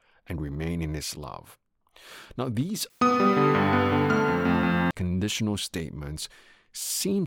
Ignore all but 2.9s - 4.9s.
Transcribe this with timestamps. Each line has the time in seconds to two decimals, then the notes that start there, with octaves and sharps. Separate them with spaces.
3.01 B3 D#6
3.20 G3
3.37 D3
3.55 G2
3.73 B3
3.92 D3
4.10 A3 F6
4.28 F2
4.45 F2
4.63 F2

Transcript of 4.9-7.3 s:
conditional statements seem